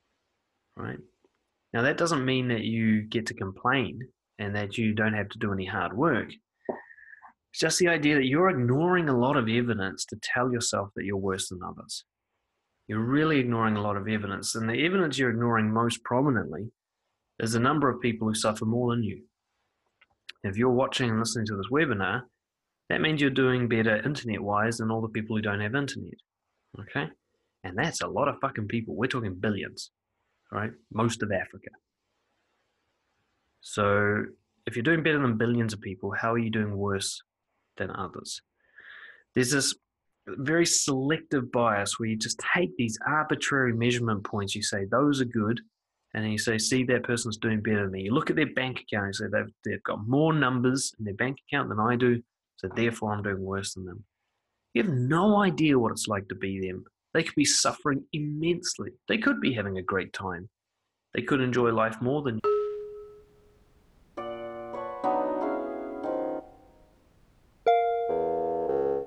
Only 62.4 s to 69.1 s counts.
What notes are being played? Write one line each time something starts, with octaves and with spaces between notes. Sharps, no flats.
G#4
A#2 D5 F#5
B4 C#5 F#5 A5
F#3 B3 D4 D#4
C#4 E4 G#4 F5
D#3 F3
A#4 F5
E2
C#2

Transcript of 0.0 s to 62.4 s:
Right? Now that doesn't mean that you get to complain and that you don't have to do any hard work. It's just the idea that you're ignoring a lot of evidence to tell yourself that you're worse than others. You're really ignoring a lot of evidence. And the evidence you're ignoring most prominently is the number of people who suffer more than you. If you're watching and listening to this webinar, that means you're doing better internet wise than all the people who don't have internet. Okay? And that's a lot of fucking people. We're talking billions, right? Most of Africa. So if you're doing better than billions of people, how are you doing worse than others? There's this very selective bias where you just take these arbitrary measurement points. You say those are good, and then you say, see, that person's doing better than me. You look at their bank account and say they've, they've got more numbers in their bank account than I do, so therefore I'm doing worse than them. You have no idea what it's like to be them. They could be suffering immensely. They could be having a great time. They could enjoy life more than